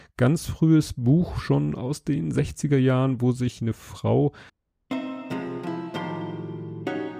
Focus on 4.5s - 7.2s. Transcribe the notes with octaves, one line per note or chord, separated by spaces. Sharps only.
C4 D#4 E5
C#2 C3 F3 G#3
F3 E4
A2 D#3 F3 F#3 G4 C6
C#4 D#4 F#4 G4 C#5 F#5